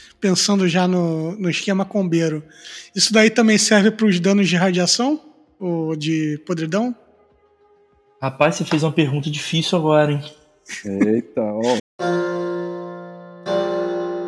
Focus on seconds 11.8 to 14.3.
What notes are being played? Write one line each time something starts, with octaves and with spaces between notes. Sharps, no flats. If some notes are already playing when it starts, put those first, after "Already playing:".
A#2 F3 A#3 F4
A#1 A#2 G3 D4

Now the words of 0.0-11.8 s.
pensando já no, no esquema combeiro. Isso daí também serve para os danos de radiação? Ou de podridão? Rapaz, você fez uma pergunta difícil agora, hein? Eita, ó,